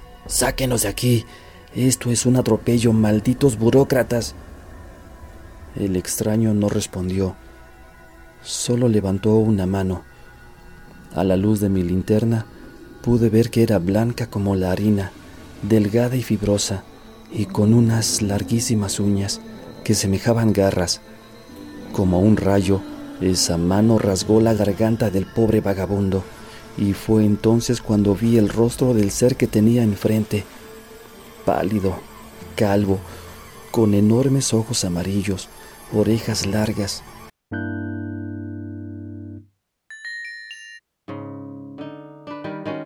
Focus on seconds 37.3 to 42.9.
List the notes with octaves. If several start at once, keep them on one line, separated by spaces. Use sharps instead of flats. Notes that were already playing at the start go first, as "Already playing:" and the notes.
G2 A#3 D4 E4 F#6 G6
A6
A#6
D7
F7
G#2 C#3
D3 D#4
D4 B4
D#3 G3 A#4 B4
D#3 G#3 C#4 F#4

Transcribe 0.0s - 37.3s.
Sáquenos de aquí. Esto es un atropello, malditos burócratas. El extraño no respondió, solo levantó una mano. A la luz de mi linterna pude ver que era blanca como la harina, delgada y fibrosa, y con unas larguísimas uñas que semejaban garras. Como un rayo, esa mano rasgó la garganta del pobre vagabundo, y fue entonces cuando vi el rostro del ser que tenía enfrente pálido, calvo, con enormes ojos amarillos, orejas largas,